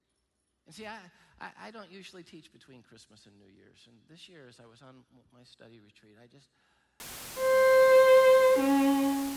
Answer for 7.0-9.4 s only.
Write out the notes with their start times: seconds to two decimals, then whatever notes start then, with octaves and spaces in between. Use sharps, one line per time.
7.41 C5
8.59 C#4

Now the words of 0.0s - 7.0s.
And see, I, I, I, don't usually teach between Christmas and New Year's. And this year, as I was on my study retreat, I just,